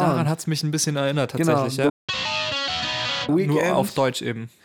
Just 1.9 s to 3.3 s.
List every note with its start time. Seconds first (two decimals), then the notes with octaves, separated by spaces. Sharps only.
2.09 F#4 C5
2.25 D#5 A5
2.52 C#4
2.68 E4 F#5
2.83 B3 D#4
3.05 B3 C#4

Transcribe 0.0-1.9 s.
Daran hat es mich ein bisschen erinnert Genau, tatsächlich, The ja.